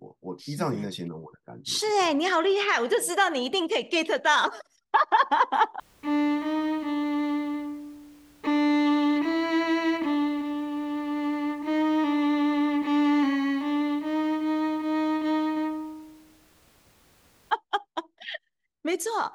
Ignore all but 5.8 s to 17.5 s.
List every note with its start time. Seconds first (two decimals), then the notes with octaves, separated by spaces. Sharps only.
6.05 D4
6.44 D#4
6.85 D4
8.45 D4
9.24 E4
10.04 D4
10.44 D4
11.64 D#4
12.04 D4
12.84 D4
13.23 C#4
13.64 D4
14.04 D#4
14.43 D#4
14.83 D#4
15.24 D#4